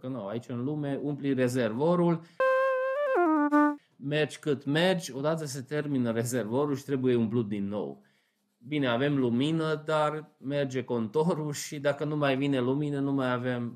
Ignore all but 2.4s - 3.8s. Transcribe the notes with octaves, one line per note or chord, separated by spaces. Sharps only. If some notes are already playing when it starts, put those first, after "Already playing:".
Already playing: C5
D5
C5
F4
D#4
D4
D4